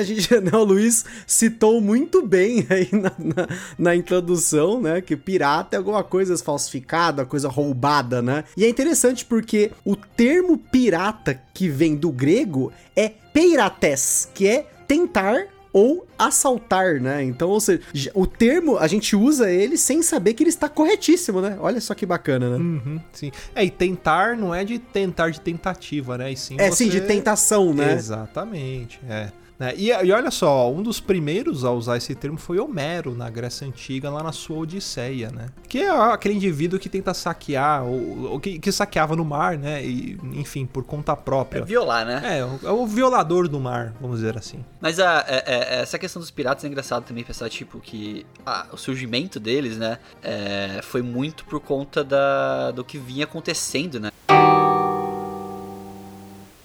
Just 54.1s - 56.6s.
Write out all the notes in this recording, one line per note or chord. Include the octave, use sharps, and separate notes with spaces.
G2 D#3 F#4 G4